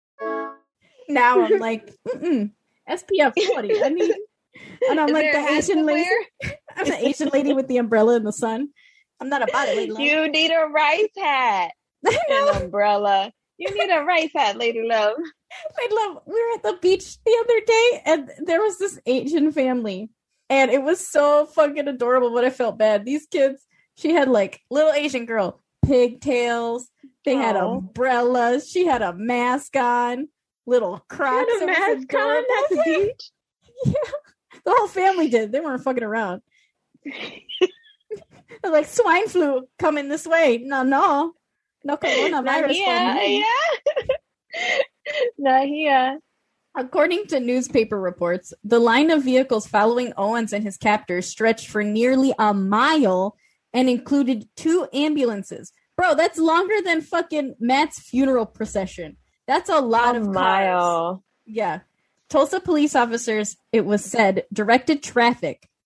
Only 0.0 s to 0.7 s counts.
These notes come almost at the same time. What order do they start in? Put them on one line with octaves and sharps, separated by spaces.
C#5 A3 E4 C#4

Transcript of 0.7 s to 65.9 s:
now I'm like, mm-mm, SPF 40. I need, and I'm Is like the Asian lady. I'm the Asian lady with the umbrella in the sun. I'm not a love. You need a rice hat. An umbrella. You need a rice hat, Lady Love. I love. We were at the beach the other day, and there was this Asian family, and it was so fucking adorable. But I felt bad. These kids. She had like little Asian girl pigtails. They had umbrellas. She had a mask on. Little Crocs. A It was mask on at the Yeah. beach. Yeah. The whole family did. They weren't fucking around. Like swine flu coming this way. No, no, no coronavirus. me. yeah. Not here. According to newspaper reports, the line of vehicles following Owens and his captors stretched for nearly a mile and included two ambulances. Bro, that's longer than fucking Matt's funeral procession. That's a lot A of cars. mile. Yeah. Tulsa police officers, it was said, directed traffic.